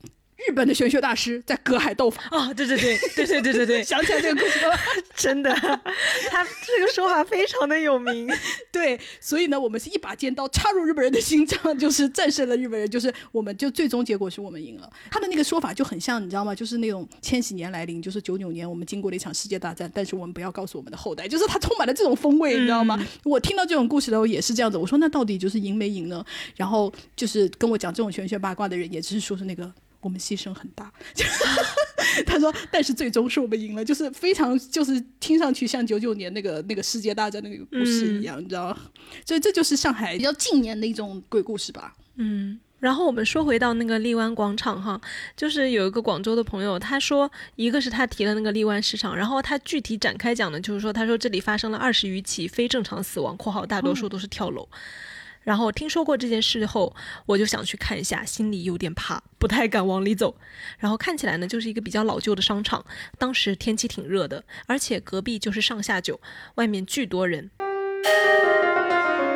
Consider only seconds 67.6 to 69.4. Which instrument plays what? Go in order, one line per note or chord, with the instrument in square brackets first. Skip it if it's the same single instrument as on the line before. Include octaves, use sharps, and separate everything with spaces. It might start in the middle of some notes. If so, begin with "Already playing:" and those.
Already playing: [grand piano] G4
[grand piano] G#4 [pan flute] D#5
[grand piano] G4
F4
F4
F#4
F4
D#4
C#4